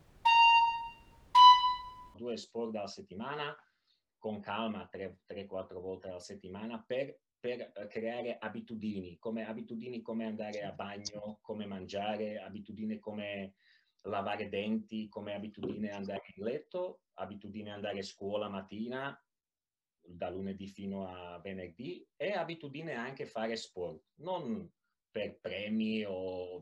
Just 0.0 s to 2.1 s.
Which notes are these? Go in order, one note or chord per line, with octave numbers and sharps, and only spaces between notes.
A#5
B5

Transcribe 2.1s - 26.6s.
due sport alla settimana con calma, 3-4 volte alla settimana per per eh, creare abitudini, come abitudini come andare a bagno, come mangiare, abitudini come lavare denti come abitudine andare in letto, abitudine andare a scuola mattina, da lunedì fino a venerdì, e abitudine anche fare sport, non per premi o